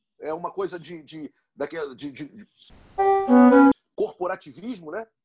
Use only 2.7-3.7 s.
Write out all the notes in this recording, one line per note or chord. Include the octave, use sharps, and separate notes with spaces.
G4
B3 C#4
C#4 B4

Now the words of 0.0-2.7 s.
É uma coisa de, de, de, de